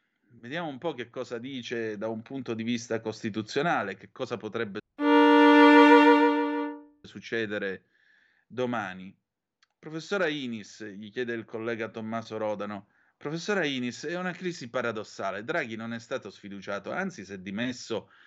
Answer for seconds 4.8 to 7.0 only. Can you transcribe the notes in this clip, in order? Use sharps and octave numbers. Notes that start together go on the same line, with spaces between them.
D4 A#4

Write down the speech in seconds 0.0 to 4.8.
vediamo un po' che cosa dice da un punto di vista costituzionale, che cosa potrebbe